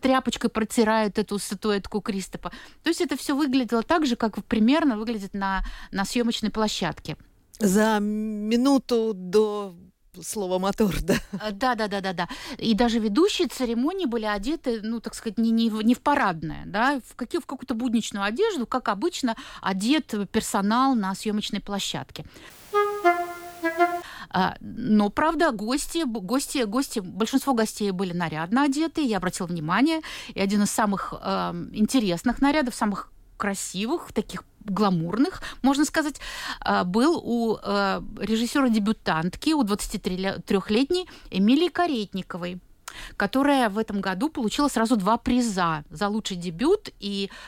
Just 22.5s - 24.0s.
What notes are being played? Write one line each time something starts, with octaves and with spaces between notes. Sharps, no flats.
G#4
F4
E4
F4